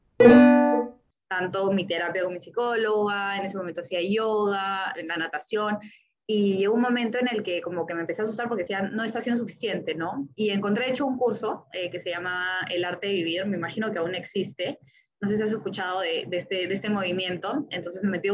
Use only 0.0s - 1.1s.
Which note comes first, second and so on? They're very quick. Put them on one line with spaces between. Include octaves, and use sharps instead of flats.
B4 B3 D4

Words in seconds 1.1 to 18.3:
Tanto mi terapia con mi psicóloga, en ese momento hacía yoga, la natación, y llegó un momento en el que como que me empecé a asustar porque decía, no está siendo suficiente, ¿no? Y encontré, de hecho, un curso eh, que se llama El Arte de Vivir, me imagino que aún existe, no sé si has escuchado de, de, este, de este movimiento, entonces me metí a